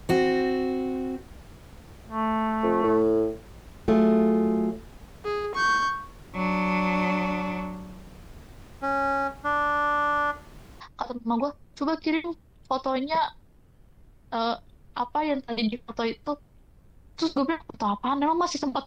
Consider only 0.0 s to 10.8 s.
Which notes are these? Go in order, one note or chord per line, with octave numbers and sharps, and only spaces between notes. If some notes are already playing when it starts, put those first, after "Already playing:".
C4 F#4
A3
F2
A2
F#3 A3 F4 G#4
G#4
C#6 G6
F#3 D4
C#4
D4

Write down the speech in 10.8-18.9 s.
kata mama gue coba kirim fotonya eh, apa yang tadi di foto itu terus gue bilang foto apaan? Emang masih sempat